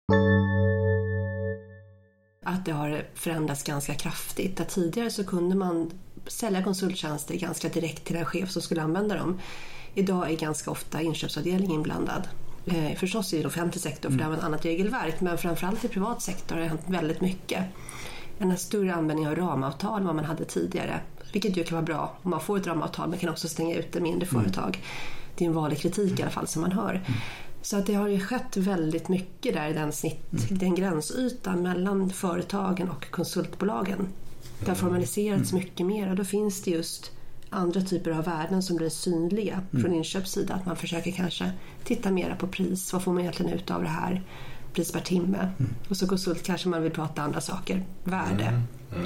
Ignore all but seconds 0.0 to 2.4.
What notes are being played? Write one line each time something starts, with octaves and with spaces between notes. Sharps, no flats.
G2 A4 C#5 A6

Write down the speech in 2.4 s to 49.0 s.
att det har förändrats ganska kraftigt. Att tidigare så kunde man sälja konsulttjänster ganska direkt till den chef som skulle använda dem. Idag är ganska ofta inköpsavdelningen inblandad. Eh, förstås i offentlig sektor för det har ett annat regelverk men framförallt i privat sektor har det hänt väldigt mycket. En större användning av ramavtal än vad man hade tidigare. Vilket ju kan vara bra om man får ett ramavtal men kan också stänga ute mindre mm. företag. Det är en vanlig kritik i alla fall som man hör. Mm. Så att det har ju skett väldigt mycket där i den, snitt, mm. den gränsytan mellan företagen och konsultbolagen. Det har formaliserats mm. mycket mer och då finns det just andra typer av värden som blir synliga mm. från inköpssida. Att man försöker kanske titta mera på pris. Vad får man egentligen ut av det här? Pris per timme. Mm. Och så konsult kanske man vill prata andra saker. Värde. Mm.